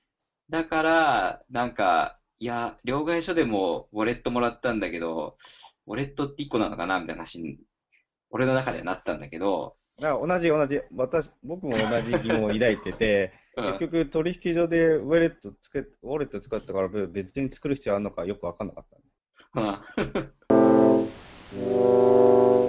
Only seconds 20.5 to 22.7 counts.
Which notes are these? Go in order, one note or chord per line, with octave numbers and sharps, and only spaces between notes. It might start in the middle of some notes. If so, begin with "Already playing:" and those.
Already playing: A2 C3
G2 B2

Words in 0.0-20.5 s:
だから、なんか、いや、両替所でもウォレットもらったんだけど、ウォレットって一個なのかな？みたいな話に、俺の中ではなったんだけど、同じ同じ、私、僕も同じ疑問を抱いてて、うん結局取引所でウォレットつけ、ウォレット使ったから別に作る必要あるのかよくわかんなかった。うん